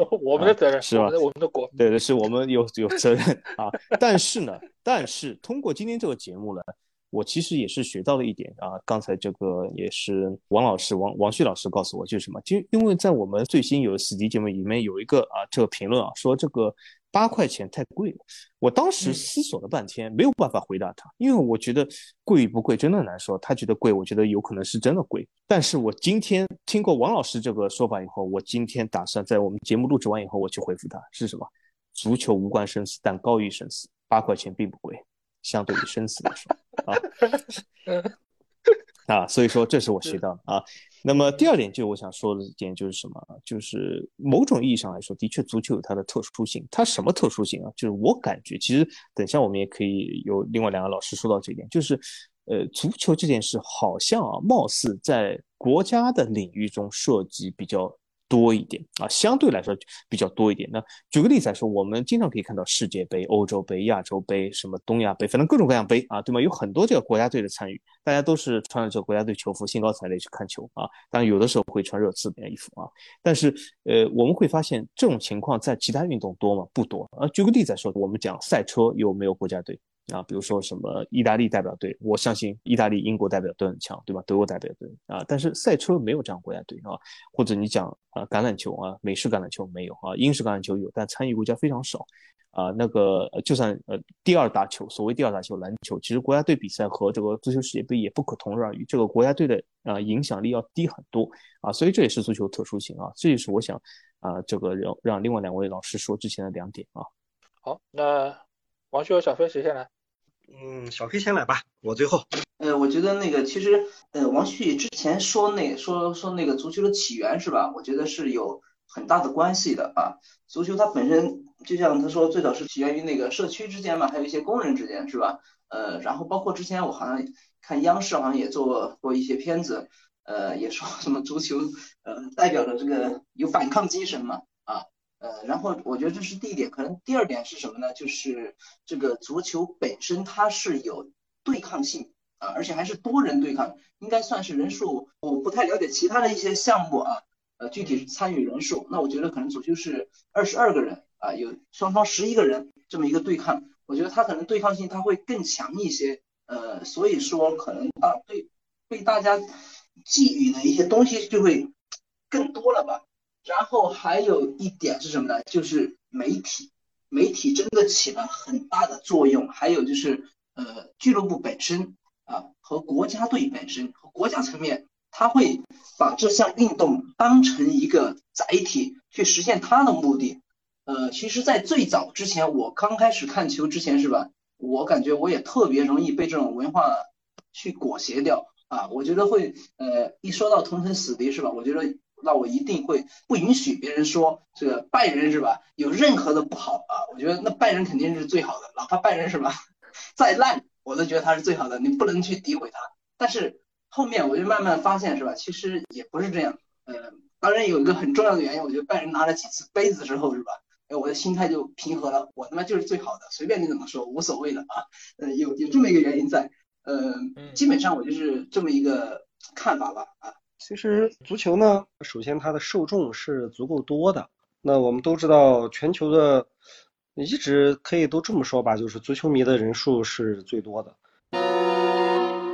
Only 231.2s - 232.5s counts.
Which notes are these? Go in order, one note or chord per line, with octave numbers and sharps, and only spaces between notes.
F#3 B3 F4 A#5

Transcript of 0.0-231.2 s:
我们的责任是吧？我们的国对对，是我们有有责任啊。但是呢，但是通过今天这个节目呢。我其实也是学到了一点啊，刚才这个也是王老师王王旭老师告诉我，就是什么？就因为在我们最新有死敌节目里面有一个啊，这个评论啊，说这个八块钱太贵了。我当时思索了半天，没有办法回答他，因为我觉得贵与不贵真的难说。他觉得贵，我觉得有可能是真的贵。但是我今天听过王老师这个说法以后，我今天打算在我们节目录制完以后，我去回复他是什么？足球无关生死，但高于生死，八块钱并不贵。相对于生死来说啊，啊，所以说这是我学到的啊。那么第二点就我想说的一点就是什么？就是某种意义上来说，的确足球有它的特殊性。它什么特殊性啊？就是我感觉，其实等下我们也可以有另外两个老师说到这一点，就是呃，足球这件事好像啊，貌似在国家的领域中涉及比较。多一点啊，相对来说比较多一点。那举个例子来说，我们经常可以看到世界杯、欧洲杯、亚洲杯、什么东亚杯，反正各种各样杯啊，对吗？有很多这个国家队的参与，大家都是穿着这个国家队球服，兴高采烈去看球啊。当然有的时候会穿热刺的衣服啊。但是呃，我们会发现这种情况在其他运动多吗？不多啊。举个例子来说，我们讲赛车有没有国家队？啊，比如说什么意大利代表队，我相信意大利、英国代表都很强，对吧？德国代表队啊，但是赛车没有这样国家队啊。或者你讲啊，橄榄球啊，美式橄榄球没有啊，英式橄榄球有，但参与国家非常少啊。那个就算呃第二大球，所谓第二大球篮球，其实国家队比赛和这个足球世界杯也不可同日而语，这个国家队的啊影响力要低很多啊。所以这也是足球特殊性啊。这也是我想啊，这个让让另外两位老师说之前的两点啊。好，那王旭和小飞谁先来？嗯，小黑先来吧，我最后。呃，我觉得那个其实，呃，王旭之前说那说说那个足球的起源是吧？我觉得是有很大的关系的啊。足球它本身就像他说，最早是起源于那个社区之间嘛，还有一些工人之间是吧？呃，然后包括之前我好像看央视好像也做过一些片子，呃，也说什么足球呃代表着这个有反抗精神嘛。呃，然后我觉得这是第一点，可能第二点是什么呢？就是这个足球本身它是有对抗性啊，而且还是多人对抗，应该算是人数，我不太了解其他的一些项目啊，呃，具体是参与人数，那我觉得可能足球是二十二个人啊，有双方十一个人这么一个对抗，我觉得它可能对抗性它会更强一些，呃，所以说可能啊，对被大家寄予的一些东西就会更多了吧。然后还有一点是什么呢？就是媒体，媒体真的起了很大的作用。还有就是，呃，俱乐部本身啊，和国家队本身和国家层面，他会把这项运动当成一个载体去实现他的目的。呃，其实，在最早之前，我刚开始看球之前，是吧？我感觉我也特别容易被这种文化去裹挟掉啊。我觉得会，呃，一说到同城死敌，是吧？我觉得。那我一定会不允许别人说这个拜仁是吧？有任何的不好啊？我觉得那拜仁肯定是最好的，哪怕拜仁是吧，再烂我都觉得他是最好的，你不能去诋毁他。但是后面我就慢慢发现是吧，其实也不是这样。呃，当然有一个很重要的原因，我觉得拜仁拿了几次杯子之后是吧，哎，我的心态就平和了，我他妈就是最好的，随便你怎么说无所谓的啊。呃，有有这么一个原因在，呃，基本上我就是这么一个看法吧啊。其实足球呢，首先它的受众是足够多的。那我们都知道，全球的一直可以都这么说吧，就是足球迷的人数是最多的。